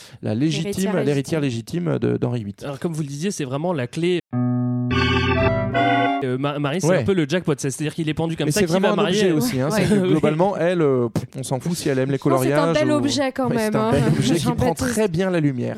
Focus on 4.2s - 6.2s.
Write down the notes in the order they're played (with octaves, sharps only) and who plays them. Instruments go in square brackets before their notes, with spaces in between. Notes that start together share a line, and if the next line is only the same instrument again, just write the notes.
[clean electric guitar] B2
[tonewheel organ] F2 G4 A5 [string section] C#6 F#6 G6
[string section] G#1 G3 [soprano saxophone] E5
[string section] C#4 D4 G4 [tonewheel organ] B4 [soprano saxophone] F5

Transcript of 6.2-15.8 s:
euh, Ma- Marie, c'est Ouais. un peu le jackpot. C'est-à-dire qu'il est pendu comme Mais ça, c'est va vraiment un marier. objet aussi. hein. Ouais. C'est que Oui. globalement, elle, euh, on s'en fout si elle aime les Non, c'est coloriages. un bel ou- objet quand Ouais, même. C'est un hein. bel objet qui prend très bien la lumière.